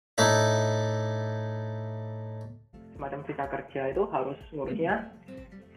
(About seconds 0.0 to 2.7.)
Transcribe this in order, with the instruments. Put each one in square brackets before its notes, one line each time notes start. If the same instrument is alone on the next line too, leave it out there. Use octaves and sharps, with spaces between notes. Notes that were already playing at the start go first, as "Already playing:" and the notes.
[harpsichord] A2 D4 D#4 E5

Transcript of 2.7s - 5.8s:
semacam visa kerja itu harus ngurusnya mm-hmm.